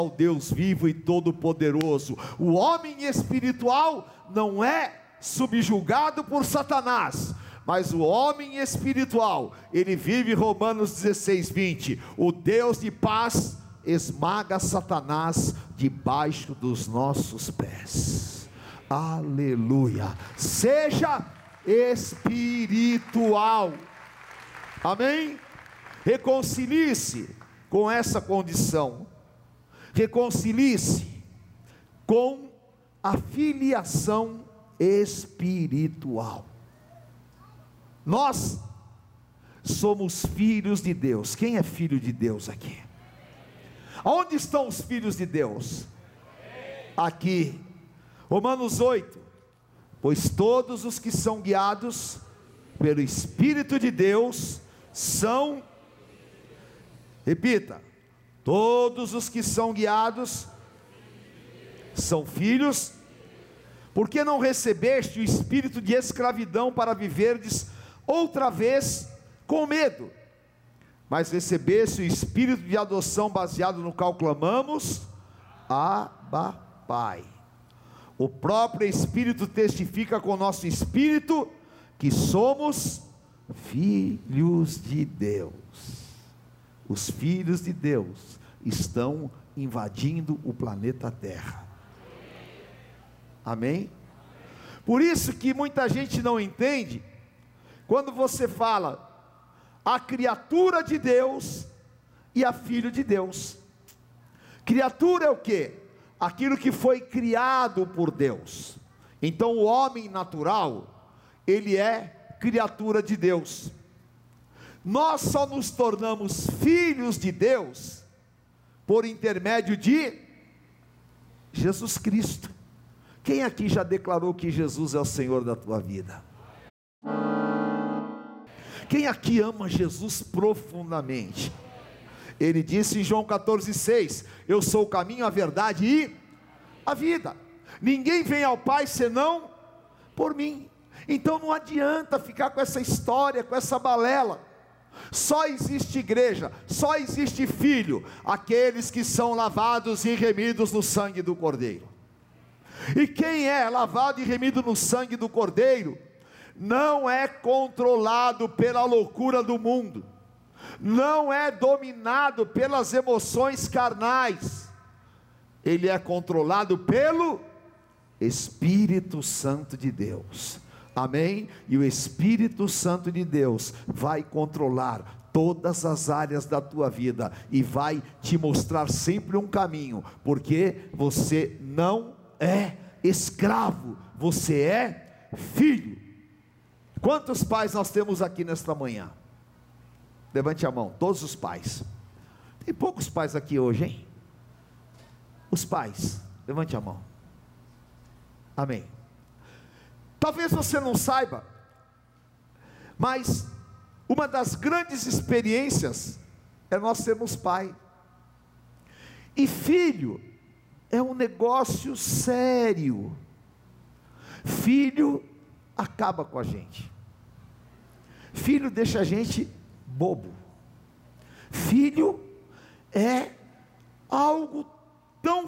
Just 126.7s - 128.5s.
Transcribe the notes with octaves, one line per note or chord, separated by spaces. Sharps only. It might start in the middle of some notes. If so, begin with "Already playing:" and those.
D#3 A3 B3 C#4 D4